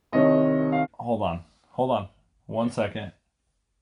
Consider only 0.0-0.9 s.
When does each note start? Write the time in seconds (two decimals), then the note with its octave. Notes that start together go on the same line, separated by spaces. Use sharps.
0.12 C2 C3 D#3 C#5 D#5
0.72 F5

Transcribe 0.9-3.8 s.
Hold on. Hold on. One second.